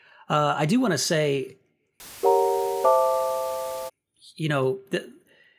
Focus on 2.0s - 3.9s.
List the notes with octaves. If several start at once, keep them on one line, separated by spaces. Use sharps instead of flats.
G4 A#4 C#5 F#5 A#5
C5 E5 A5 D6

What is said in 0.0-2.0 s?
Uh, I do want to say,